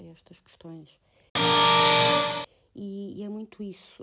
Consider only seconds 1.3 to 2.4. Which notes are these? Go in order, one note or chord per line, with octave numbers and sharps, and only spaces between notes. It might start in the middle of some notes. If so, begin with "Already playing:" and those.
D4 A#4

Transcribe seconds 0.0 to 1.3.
estas questões.